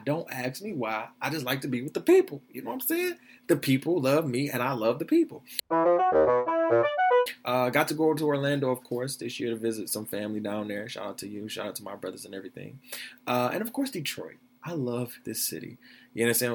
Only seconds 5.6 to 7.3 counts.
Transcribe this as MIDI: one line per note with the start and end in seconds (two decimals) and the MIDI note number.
5.71 5.84 52
5.85 5.95 53
5.98 6.08 66
6.12 6.23 39
6.26 6.40 47
6.47 6.68 64
6.70 6.81 46
6.83 6.92 74
6.97 7.06 78
7.10 7.20 71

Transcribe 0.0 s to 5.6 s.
Don't ask me why. I just like to be with the people. You know what I'm saying? The people love me, and I love the people.